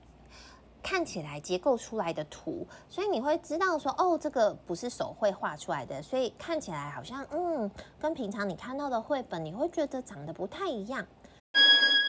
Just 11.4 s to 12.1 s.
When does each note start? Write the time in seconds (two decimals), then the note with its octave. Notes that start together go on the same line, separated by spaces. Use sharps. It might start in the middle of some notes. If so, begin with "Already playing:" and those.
11.56 G#6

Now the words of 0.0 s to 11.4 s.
看起来结构出来的图，所以你会知道说，哦，这个不是手绘画出来的，所以看起来好像，嗯，跟平常你看到的绘本，你会觉得长得不太一样。